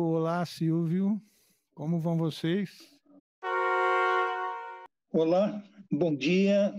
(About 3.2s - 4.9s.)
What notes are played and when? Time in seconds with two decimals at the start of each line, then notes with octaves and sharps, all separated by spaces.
3.44 F#4 A#4 C5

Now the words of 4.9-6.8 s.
Olá, bom dia.